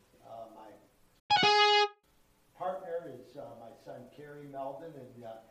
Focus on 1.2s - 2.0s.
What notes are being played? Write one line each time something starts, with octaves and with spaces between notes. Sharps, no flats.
G#5
F#5
G#4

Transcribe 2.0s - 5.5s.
partner is uh, my son Cary Meldon, and